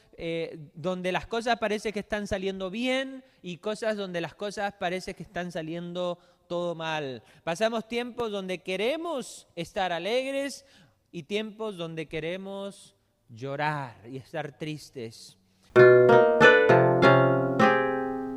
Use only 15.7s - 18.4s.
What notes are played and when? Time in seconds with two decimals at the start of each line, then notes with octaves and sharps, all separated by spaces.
15.76 B2 F4
16.09 A#3 D#4
16.41 D4 A4 B4 D5
16.69 C3 F3
17.02 C3 C#4 F5
17.59 C4 G4 G#4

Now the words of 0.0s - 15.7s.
eh, donde las cosas parece que están saliendo bien y cosas donde las cosas parece que están saliendo todo mal. Pasamos tiempos donde queremos estar alegres y tiempos donde queremos llorar y estar tristes.